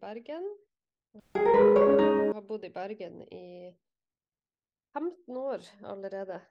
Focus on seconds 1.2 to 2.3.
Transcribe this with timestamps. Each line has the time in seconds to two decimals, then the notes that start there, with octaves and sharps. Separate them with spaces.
1.35 G#4
1.45 A#4
1.54 G#3 B4
1.76 C#5
1.86 C#4
1.98 D#4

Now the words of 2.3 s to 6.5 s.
har bodd i Bergen i 15 år allerede.